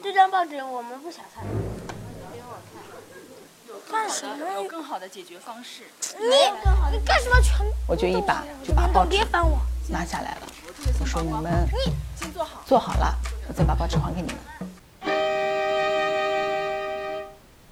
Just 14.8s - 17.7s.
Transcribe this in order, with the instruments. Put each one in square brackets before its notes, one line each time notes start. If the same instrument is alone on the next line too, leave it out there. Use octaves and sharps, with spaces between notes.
[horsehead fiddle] G4 D#5